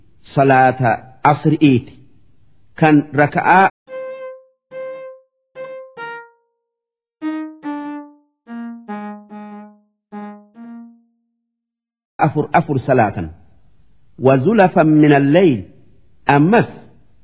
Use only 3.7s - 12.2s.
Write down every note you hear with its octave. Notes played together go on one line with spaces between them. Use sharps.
C5
C5
C5
A#4
D#4
D4
A#3
G#3
G#3
G#3
A#3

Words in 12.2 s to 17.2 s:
afur afur salaatan. Wazulafan min alleyl ammas